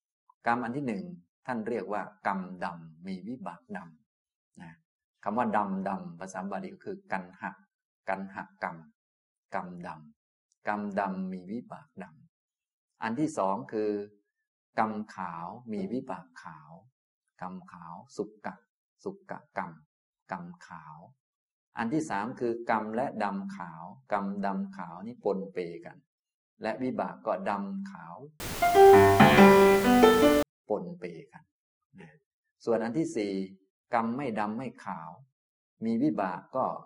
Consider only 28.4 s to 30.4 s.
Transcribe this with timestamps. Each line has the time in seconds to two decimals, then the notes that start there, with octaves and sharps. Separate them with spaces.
28.62 F5
28.75 G4
28.93 G2
29.20 D2
29.37 G3
29.84 B3
30.03 A4
30.22 D4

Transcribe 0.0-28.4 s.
กรรมอันที่หนึ่งท่านเรียกว่า กรรมดำมีวิบากดำนะคำว่าดำดำภาษาบาลีก็คือ กันหักกันหักกรรมกรรมดำกรรมดำมีวิบากดำอันที่สองคือกรรมขาวมีวิบากขาวกรรมขาว สุกกะสุกกะกรรมกรรมขาวอันที่สามคือกรรมและดำขาว กรรมดำขาวนี่ปนเปกันและวิบากก็ดำขาว